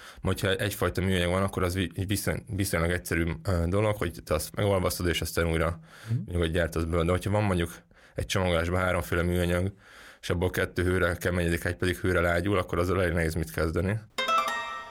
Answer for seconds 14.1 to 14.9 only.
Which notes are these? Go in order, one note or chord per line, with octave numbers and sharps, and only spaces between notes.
C5
E5
D6
A#5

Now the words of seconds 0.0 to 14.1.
Majd, ha egyfajta műanyag van, akkor az viszony, viszonylag egyszerű dolog, hogy te azt megolvasztod, és aztán újra mm. gyártasz belőle. De hogyha van mondjuk egy csomagolásban háromféle műanyag, és abból kettő hőre keményedik, egy pedig hőre lágyul, akkor az elég nehéz mit kezdeni.